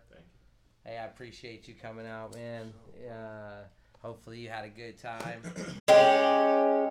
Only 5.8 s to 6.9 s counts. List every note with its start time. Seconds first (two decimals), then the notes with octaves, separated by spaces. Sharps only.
5.88 G#3 C#4 G4